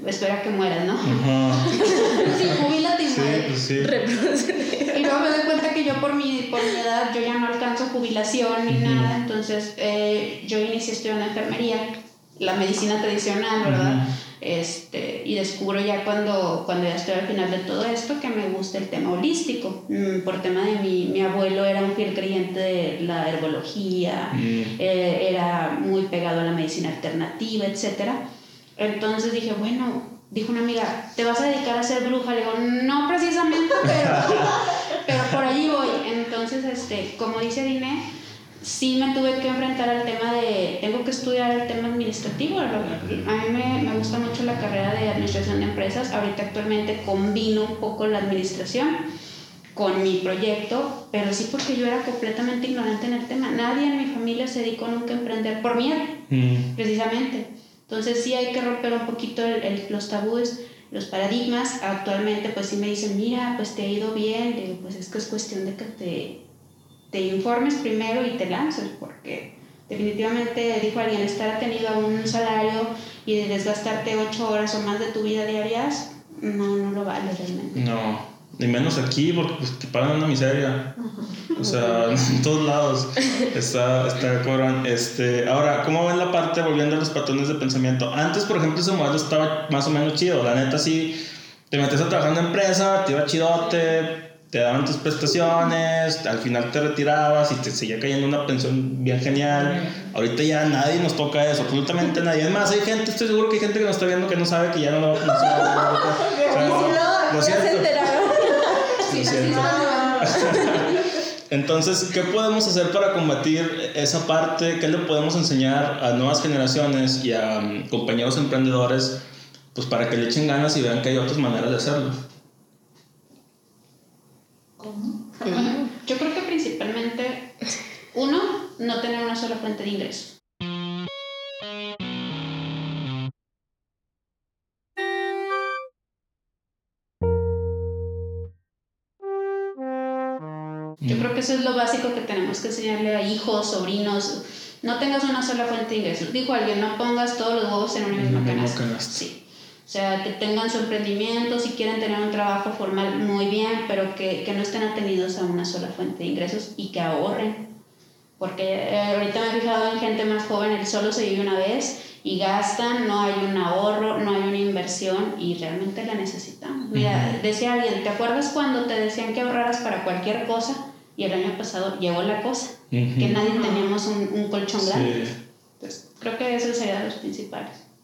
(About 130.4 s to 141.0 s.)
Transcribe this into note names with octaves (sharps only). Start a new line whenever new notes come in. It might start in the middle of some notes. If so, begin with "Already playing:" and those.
F3
C#5
G#4 D#5
F#3 B3
D#3 C#4
C3
F4 G4 A#6
C5 D6 G6
F2 A#4
G4
C4
D#3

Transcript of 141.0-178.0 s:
Yo creo que eso es lo básico que tenemos que enseñarle a hijos, sobrinos. No tengas una sola fuente de ingresos. Dijo alguien, no pongas todos los huevos en una misma canasta. Sí. O sea, que tengan su emprendimiento, si quieren tener un trabajo formal, muy bien, pero que, que no estén atenidos a una sola fuente de ingresos y que ahorren. Porque eh, ahorita me he fijado en gente más joven, el solo se vive una vez y gastan, no hay un ahorro, no hay una inversión y realmente la necesitamos. Mira, decía alguien, ¿te acuerdas cuando te decían que ahorraras para cualquier cosa? Y el año pasado llegó la cosa, Ujú. que nadie teníamos un, un colchón grande. Sí, Entonces, creo que esos serían los principales.